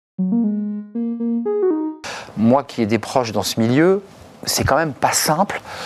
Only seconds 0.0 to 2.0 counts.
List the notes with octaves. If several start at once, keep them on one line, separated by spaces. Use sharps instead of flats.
F#3
A#3
G#3
A#3
A#3
G#4
F#4
D#4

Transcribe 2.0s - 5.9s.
Moi qui ai des proches dans ce milieu, c'est quand même pas simple